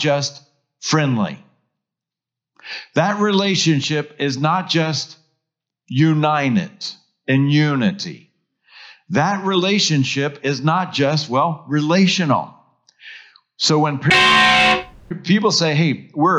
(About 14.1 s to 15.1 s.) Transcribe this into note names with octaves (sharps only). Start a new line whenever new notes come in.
F#4 C5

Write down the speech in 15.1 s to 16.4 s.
people say, hey, we're